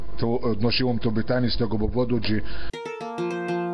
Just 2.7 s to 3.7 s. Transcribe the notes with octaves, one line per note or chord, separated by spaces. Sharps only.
A#4
A4
A#3
F3
C5
F3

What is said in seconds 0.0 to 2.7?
To odnosiłem to pytanie z tego powodu, że